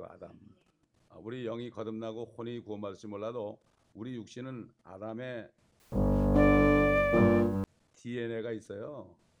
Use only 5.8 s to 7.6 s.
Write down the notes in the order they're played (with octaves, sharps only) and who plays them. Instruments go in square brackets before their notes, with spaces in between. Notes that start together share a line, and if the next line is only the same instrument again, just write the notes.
[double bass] G1
[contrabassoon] D3 [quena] D5
[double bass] G2 [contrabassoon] A#2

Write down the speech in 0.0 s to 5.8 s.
아담. 아, 우리 영이 거듭나고 혼이 구원받을지 몰라도 우리 육신은 아담의